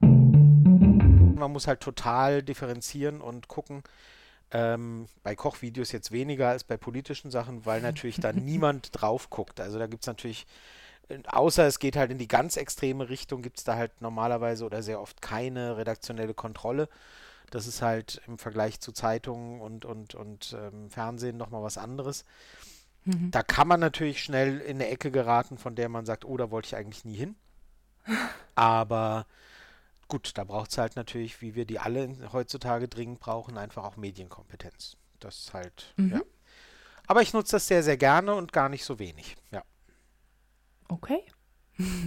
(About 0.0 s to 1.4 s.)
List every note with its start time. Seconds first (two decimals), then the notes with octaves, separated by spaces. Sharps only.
0.03 C3 D#3 F3 A3
0.34 D3
0.65 F#3
0.81 D#1 B1 G3 G#3
1.02 C#2 F#2
1.20 F2 D4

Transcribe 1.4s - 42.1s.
Man muss halt total differenzieren und gucken. Ähm, bei Kochvideos jetzt weniger als bei politischen Sachen, weil natürlich da niemand drauf guckt. Also da gibt es natürlich außer es geht halt in die ganz extreme Richtung, gibt es da halt normalerweise oder sehr oft keine redaktionelle Kontrolle. Das ist halt im Vergleich zu Zeitungen und, und, und ähm, Fernsehen nochmal was anderes. Mhm. Da kann man natürlich schnell in eine Ecke geraten, von der man sagt, oh, da wollte ich eigentlich nie hin. Aber gut, da braucht es halt natürlich, wie wir die alle heutzutage dringend brauchen, einfach auch Medienkompetenz. Das ist halt, mhm. ja. Aber ich nutze das sehr, sehr gerne und gar nicht so wenig, ja. Okay.